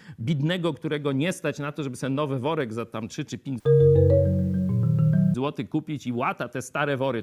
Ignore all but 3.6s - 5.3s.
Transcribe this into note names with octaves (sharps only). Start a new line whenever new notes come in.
C#3 A#4
F#2 A#4
F#2 B4
F#2 C#5
F#3
F#3
F#3
A#2
D#3
D#3
F#3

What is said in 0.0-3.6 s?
bidnego, którego nie stać na to, żeby sobie nowy worek za tam 3 czy 5